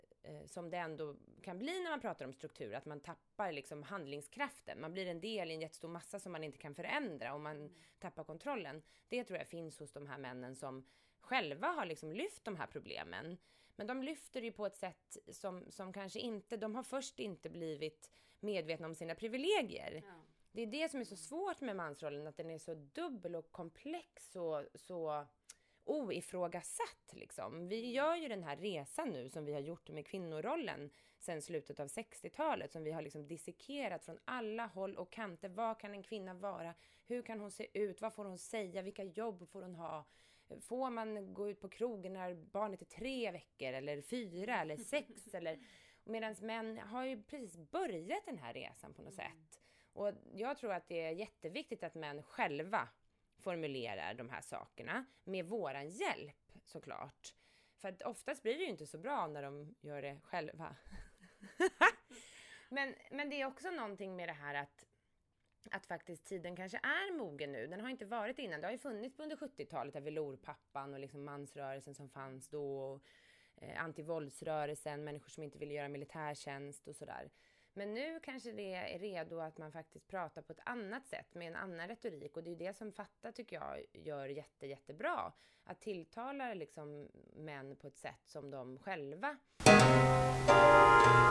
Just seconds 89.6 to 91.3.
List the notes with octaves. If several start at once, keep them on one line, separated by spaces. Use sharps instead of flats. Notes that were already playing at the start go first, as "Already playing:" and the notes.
D#3 G#3 B3 E5 G5
C3 C4
D4 F4 G4 G#4 A#4 F5
B2 A4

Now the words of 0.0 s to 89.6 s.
eh, som det ändå kan bli när man pratar om struktur, att man tappar liksom handlingskraften. Man blir en del i en jättestor massa som man inte kan förändra och man mm. tappar kontrollen. Det tror jag finns hos de här männen som själva har liksom lyft de här problemen. Men de lyfter ju på ett sätt som, som kanske inte, de har först inte blivit medvetna om sina privilegier. Ja. Det är det som är så svårt med mansrollen, att den är så dubbel och komplex och så oifrågasatt liksom. Vi gör ju den här resan nu som vi har gjort med kvinnorollen sedan slutet av 60-talet som vi har liksom dissekerat från alla håll och kanter. Vad kan en kvinna vara? Hur kan hon se ut? Vad får hon säga? Vilka jobb får hon ha? Får man gå ut på krogen när barnet är tre veckor eller fyra eller sex eller Medan män har ju precis börjat den här resan på något mm. sätt. Och jag tror att det är jätteviktigt att män själva formulerar de här sakerna med våran hjälp såklart. För att oftast blir det ju inte så bra när de gör det själva. men, men det är också någonting med det här att att faktiskt tiden kanske är mogen nu. Den har inte varit innan. Det har ju funnits under 70-talet, velourpappan och liksom mansrörelsen som fanns då. Och, eh, antivåldsrörelsen, människor som inte ville göra militärtjänst och sådär. Men nu kanske det är redo att man faktiskt pratar på ett annat sätt med en annan retorik och det är det som Fatta tycker jag gör jätte, jättebra. Att tilltala liksom män på ett sätt som de själva